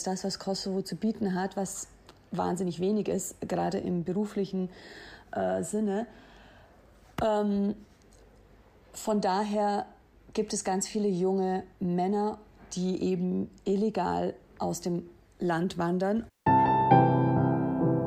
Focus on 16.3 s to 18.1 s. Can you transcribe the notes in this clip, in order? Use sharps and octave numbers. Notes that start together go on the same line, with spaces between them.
C2 A5
A5
C3 E3 G5
C2
C3 E3